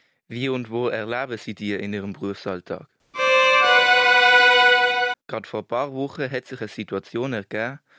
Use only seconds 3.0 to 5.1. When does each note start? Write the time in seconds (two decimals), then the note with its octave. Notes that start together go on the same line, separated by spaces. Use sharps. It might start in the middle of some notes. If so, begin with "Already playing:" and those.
3.16 C5 D5
3.63 B4 F#5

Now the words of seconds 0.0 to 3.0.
Wie und wo erleben sie die in ihrem Berufsalltag?